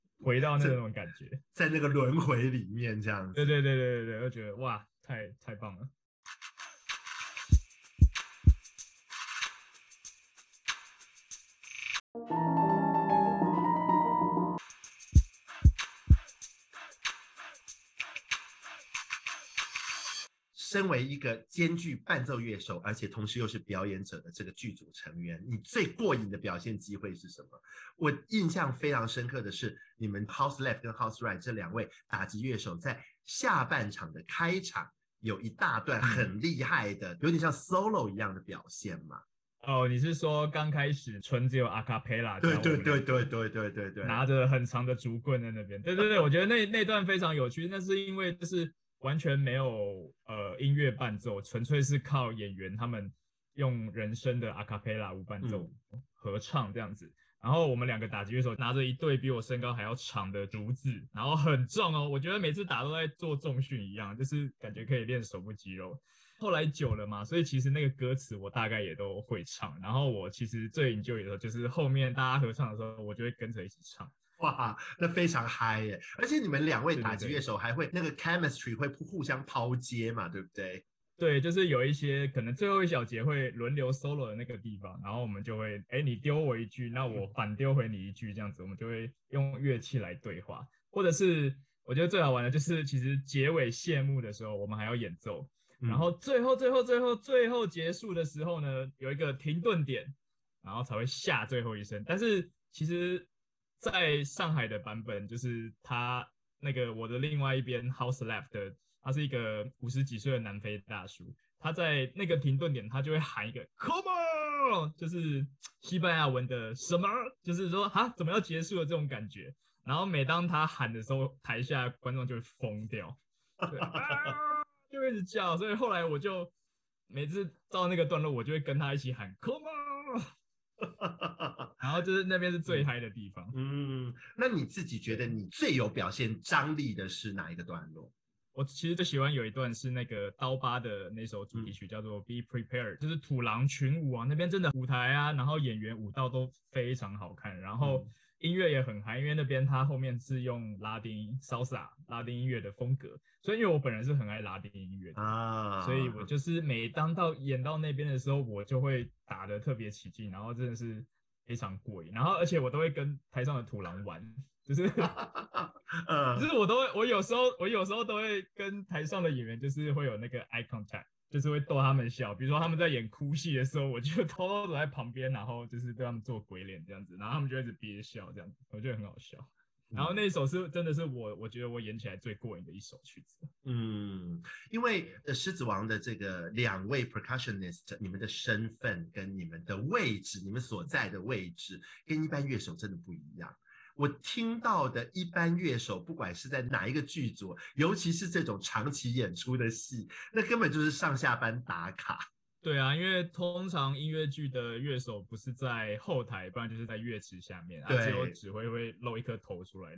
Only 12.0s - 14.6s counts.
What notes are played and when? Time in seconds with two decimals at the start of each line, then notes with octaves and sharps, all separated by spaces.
12.15 A#3
12.30 E3 A5
12.36 A#5
12.46 C#4
12.57 A5
12.62 G3
12.69 A5
12.78 C#4 G#5
12.94 G3 A5
13.10 G3 G#5
13.26 A#3 A5
13.42 F3 A#5
13.53 F3 B5
13.64 A#5
13.74 D#4 B5
13.89 F3 A#5
14.01 A#3 B5
14.12 A#5
14.21 F3
14.37 F3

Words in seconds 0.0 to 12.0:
回到那种感觉，在，那个轮回里面这样子。对对对对对对，我觉得哇，太太棒了。